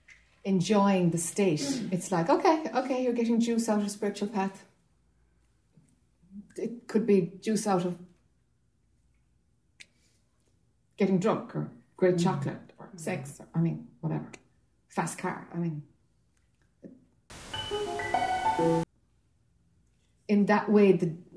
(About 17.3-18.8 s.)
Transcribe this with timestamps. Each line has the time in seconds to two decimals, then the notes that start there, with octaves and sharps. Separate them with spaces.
17.54 F#7
17.71 G#4
17.86 F4
17.99 B6
18.14 F#5
18.45 A5
18.59 E3